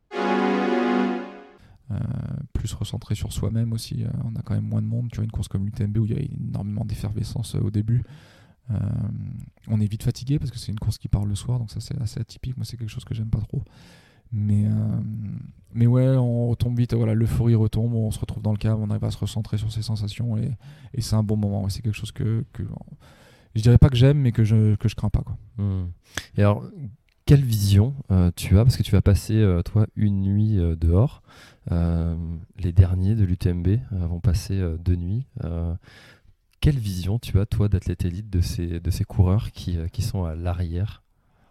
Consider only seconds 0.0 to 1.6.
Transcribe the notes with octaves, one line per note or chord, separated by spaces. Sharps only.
G3 B3 C#4 F4 F#4 G#4